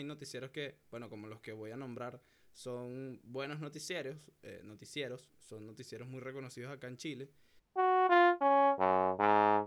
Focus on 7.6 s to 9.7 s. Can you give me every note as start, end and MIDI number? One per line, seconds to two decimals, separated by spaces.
7.77 8.09 66
8.09 8.30 65
8.41 8.71 61
8.79 9.11 42
9.20 9.59 44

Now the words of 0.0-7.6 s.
noticieros que, bueno, como los que voy a nombrar, son buenos noticieros, eh, noticieros, son noticieros muy reconocidos acá en Chile.